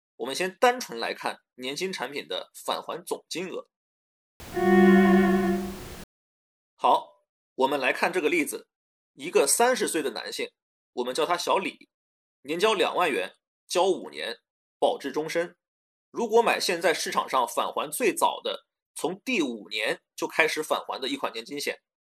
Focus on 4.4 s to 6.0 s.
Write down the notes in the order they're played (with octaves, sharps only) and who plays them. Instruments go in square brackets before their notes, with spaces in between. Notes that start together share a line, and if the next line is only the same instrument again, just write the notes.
[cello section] G3 F4 F#4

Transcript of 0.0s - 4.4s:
我们先单纯来看年金产品的返还总金额。